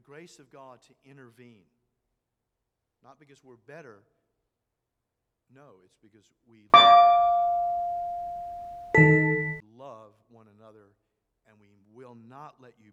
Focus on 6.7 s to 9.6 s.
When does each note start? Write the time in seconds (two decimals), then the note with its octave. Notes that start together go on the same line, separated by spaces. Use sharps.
6.74 F5 D6
8.95 D#3 A4 B6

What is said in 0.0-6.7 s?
grace of God, to intervene. Not because we're better, no, it's because we